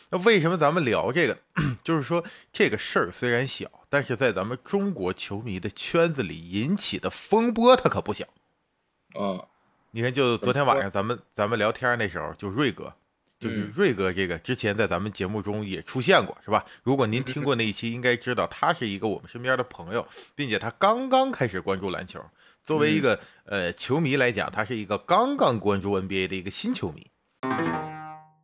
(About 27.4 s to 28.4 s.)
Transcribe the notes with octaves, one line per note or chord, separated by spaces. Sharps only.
C3
A2
E3
E2
D#3